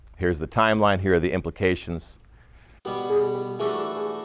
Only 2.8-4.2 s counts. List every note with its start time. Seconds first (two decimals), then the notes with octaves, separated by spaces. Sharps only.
2.85 B2 G3 B3 G4
3.10 G#4
3.35 G4
3.59 E3 A3 D4 F#4 G#4 A4
3.78 G4
3.97 G#4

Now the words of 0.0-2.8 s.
Here's the timeline, here are the implications.